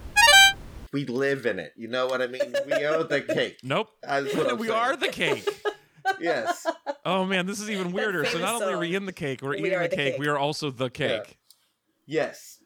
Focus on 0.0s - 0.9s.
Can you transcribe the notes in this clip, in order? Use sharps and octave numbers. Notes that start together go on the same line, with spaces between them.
G#5
A#5
D5
G5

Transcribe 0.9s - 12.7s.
We live in it. You know what I mean? We are the cake. Nope. That's what I'm we saying. are the cake. Yes. Oh man, this is even weirder. So not only are we in the cake, we're We eating the the cake, cake. we are also the cake. Yes.